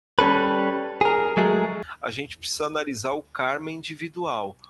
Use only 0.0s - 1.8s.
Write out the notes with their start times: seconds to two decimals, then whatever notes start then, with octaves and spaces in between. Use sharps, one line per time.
0.19 G3 C#4 A4 B4
1.01 G#4 A#4
1.37 F#3 G#3 A3 G#4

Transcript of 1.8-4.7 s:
a gente precisa analisar o karma individual.